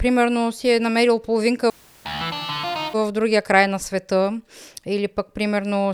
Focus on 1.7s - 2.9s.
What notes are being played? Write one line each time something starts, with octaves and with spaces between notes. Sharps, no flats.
D2
E3
D4
D3
F4
D#4